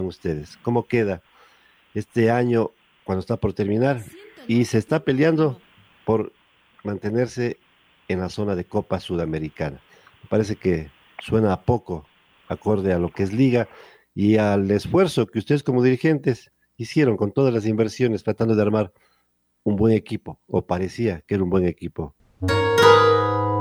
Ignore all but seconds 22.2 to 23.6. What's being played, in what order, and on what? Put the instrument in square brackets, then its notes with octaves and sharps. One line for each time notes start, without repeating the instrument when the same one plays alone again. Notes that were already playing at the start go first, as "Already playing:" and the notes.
[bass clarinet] F#2
[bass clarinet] G#2 [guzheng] A#4 C#5
[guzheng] G#4 A#4 B4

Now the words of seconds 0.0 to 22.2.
ustedes? ¿Cómo queda este año cuando está por terminar y se está peleando por mantenerse en la zona de Copa Sudamericana. Me parece que suena a poco acorde a lo que es liga y al esfuerzo que ustedes como dirigentes hicieron con todas las inversiones tratando de armar un buen equipo, o parecía que era un buen equipo,